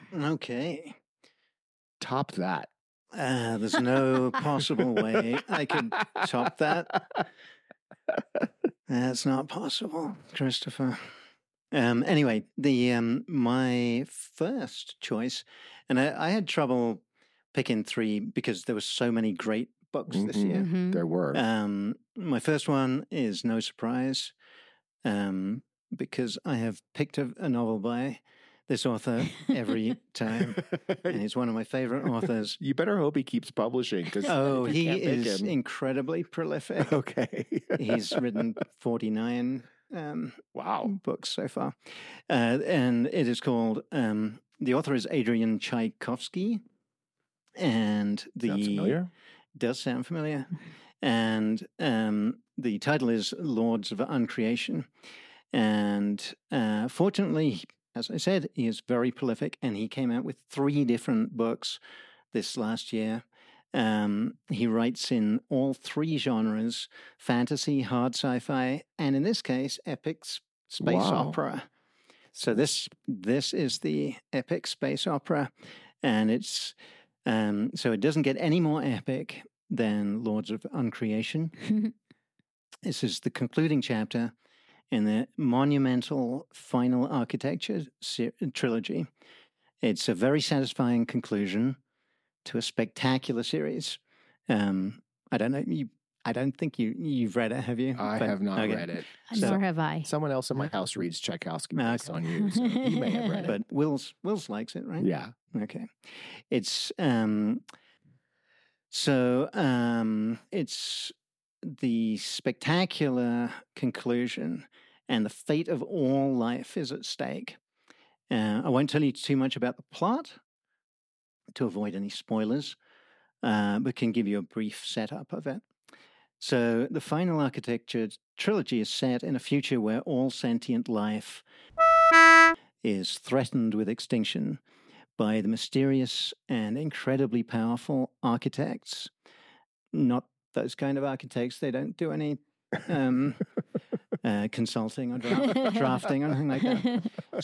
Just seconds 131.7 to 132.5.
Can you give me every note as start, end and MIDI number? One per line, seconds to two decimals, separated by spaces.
131.79 132.09 76
132.12 132.48 64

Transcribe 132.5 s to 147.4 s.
is threatened with extinction by the mysterious and incredibly powerful architects. Not those kind of architects, they don't do any um, uh, consulting or dra- drafting or anything like that.